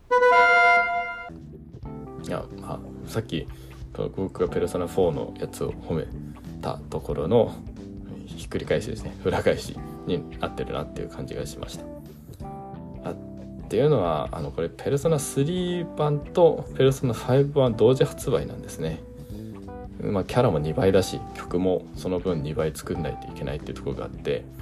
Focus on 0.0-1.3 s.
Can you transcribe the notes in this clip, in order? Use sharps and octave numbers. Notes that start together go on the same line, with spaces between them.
B4
B4
F5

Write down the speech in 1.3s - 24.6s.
いや、まあ、さっき 僕がペルソナ4のやつを褒め たところのひっくり返しですね。裏返しになってるなっていう感じがしました。あっていうのはあのこれペルソナ3版とペルソナ5版同時発売なんですね。まあキャラも2倍だし曲もその分2倍作んないといけないっていうところがあって